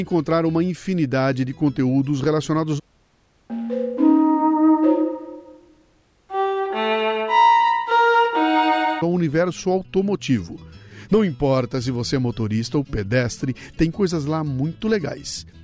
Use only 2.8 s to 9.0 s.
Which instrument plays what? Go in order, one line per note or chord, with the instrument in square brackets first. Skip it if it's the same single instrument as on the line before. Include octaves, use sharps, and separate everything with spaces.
[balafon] A#3
B4 C5
[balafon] B3 C#4 [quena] D#4
[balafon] F4 C5 C#5
[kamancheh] G4
A3
A#5 B5
A#4
D#4 F#5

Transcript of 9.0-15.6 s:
ao universo automotivo. Não importa se você é motorista ou pedestre, tem coisas lá muito legais.